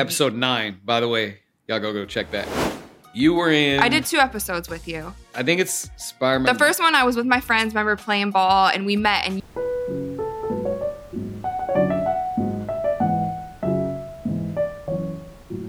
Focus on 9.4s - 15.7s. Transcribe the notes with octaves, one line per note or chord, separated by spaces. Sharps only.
B4
F#2 C#3 F#3
A4
A4
G#2 F#3 B4
C#5
D5
G#2 F#3
F#5
F#5
C#5
F#2 D3 F#3 D5
E5
F#5
G#2 F#3
E5
D5
G#2 E3 F#5
F#2 C#3 F#3 E5
G#2 E3
D5
F#2 E3 C#5
A2 F#3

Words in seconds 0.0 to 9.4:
Episode nine, by the way. Y'all go go check that. You were in. I did two episodes with you. I think it's Spider Man. The first one I was with my friends, remember playing ball, and we met, and